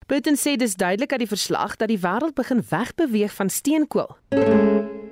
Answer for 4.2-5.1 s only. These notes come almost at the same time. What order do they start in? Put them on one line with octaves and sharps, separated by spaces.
C#4 A4 C4 A3 G#3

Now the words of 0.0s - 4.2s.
Burton sê dis duidelik uit die verslag dat die wêreld begin wegbeweeg van steenkool,